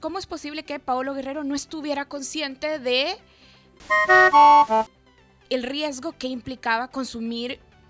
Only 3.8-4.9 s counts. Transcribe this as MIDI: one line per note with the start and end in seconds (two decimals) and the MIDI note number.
3.90 4.04 75
3.90 4.04 84
4.09 4.28 66
4.09 4.28 75
4.33 4.62 62
4.33 4.62 85
4.69 4.81 57